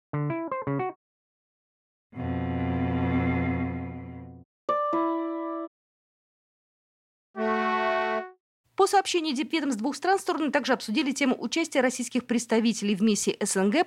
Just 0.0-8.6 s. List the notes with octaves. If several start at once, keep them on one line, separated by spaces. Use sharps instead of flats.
D3
E4
C5
C#3
F#4
F2 B2
D5
E4
A3 F#4